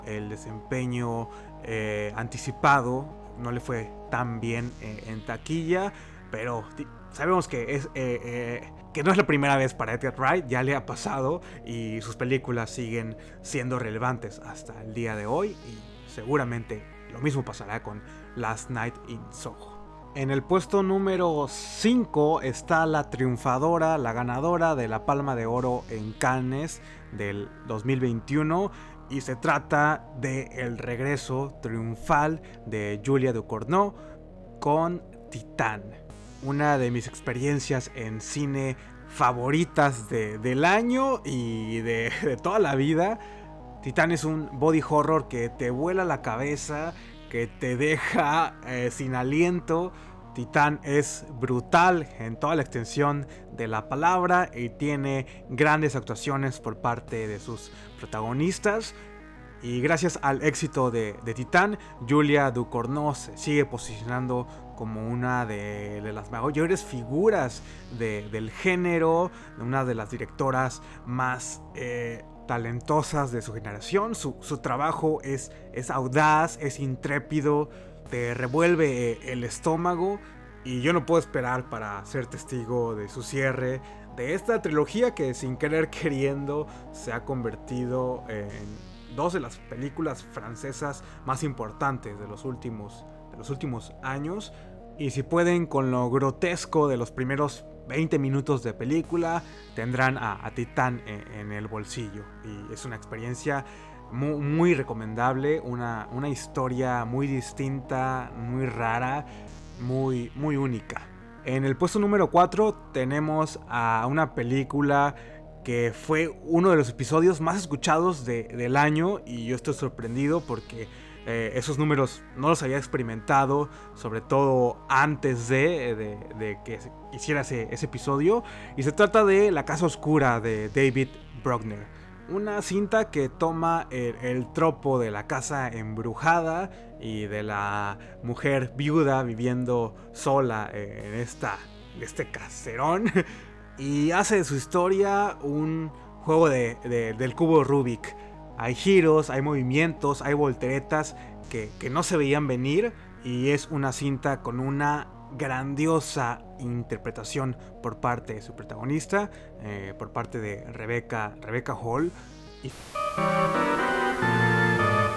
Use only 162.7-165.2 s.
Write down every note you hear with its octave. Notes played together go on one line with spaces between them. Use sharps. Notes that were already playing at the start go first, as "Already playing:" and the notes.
D5 D#5
E3 G3 C#5 D5
B3 D4 E4 A#4
B3 C4 F#4 G4
A#2 F3 A4 A5
G#2 A4 D5 D#5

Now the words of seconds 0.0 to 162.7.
el desempeño eh, anticipado, no le fue tan bien eh, en taquilla, pero sabemos que, es, eh, que no es la primera vez para Edgar Wright, ya le ha pasado y sus películas siguen siendo relevantes hasta el día de hoy y seguramente lo mismo pasará con Last Night in Soho. En el puesto número 5 está la triunfadora, la ganadora de la Palma de Oro en Cannes del 2021 y se trata de el regreso triunfal de Julia Ducournau con Titán, una de mis experiencias en cine favoritas del año y de, toda la vida. Titán es un body horror que te vuela la cabeza, que te deja eh, sin aliento. Titán es brutal en toda la extensión de la palabra y tiene grandes actuaciones por parte de sus protagonistas. Y gracias al éxito de, Titán, Julia Ducournau se sigue posicionando como una de, las mayores figuras del género, una de las directoras más eh, talentosas de su generación. Su, trabajo es, es audaz, es intrépido, te revuelve eh, el estómago y yo no puedo esperar para ser testigo de su cierre, de esta trilogía que sin querer queriendo se ha convertido en dos de las películas francesas más importantes de los últimos, de los últimos años. Y si pueden con lo grotesco de los primeros 20 minutos de película, tendrán a, Titán en, el bolsillo. Y es una experiencia muy, recomendable, una, una, historia muy distinta, muy rara, muy, muy única. En el puesto número 4 tenemos a una película que fue uno de los episodios más escuchados del año y yo estoy sorprendido porque Eh, esos números no los había experimentado, sobre todo antes de, que hiciera ese, episodio. Y se trata de La Casa Oscura de David Bruckner. Una cinta que toma el, tropo de la casa embrujada y de la mujer viuda viviendo sola en esta, este caserón. Y hace de su historia un juego del cubo Rubik. Hay giros, hay movimientos, hay volteretas que, no se veían venir y es una cinta con una grandiosa interpretación por parte de su protagonista, eh, por parte de Rebecca, Hall. Y